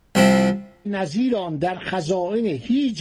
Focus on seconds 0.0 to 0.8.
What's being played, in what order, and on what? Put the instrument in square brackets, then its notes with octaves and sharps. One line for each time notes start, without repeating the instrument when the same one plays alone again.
[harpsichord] C2 C3 F3 C4 E4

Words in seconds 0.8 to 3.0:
نظیر آن در خزائن هیچ